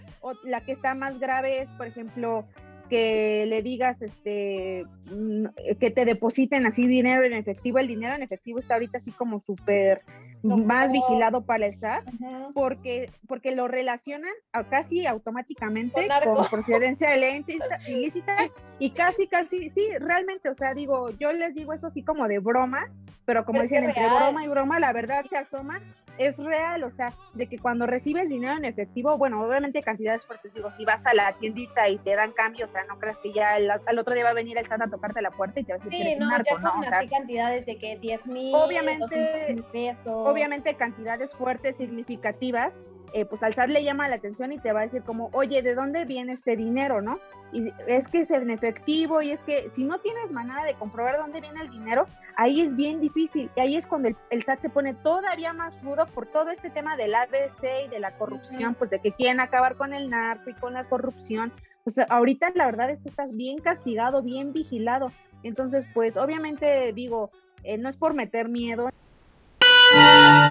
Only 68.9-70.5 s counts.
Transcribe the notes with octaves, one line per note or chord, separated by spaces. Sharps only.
B4
D3 A5 A#5 F6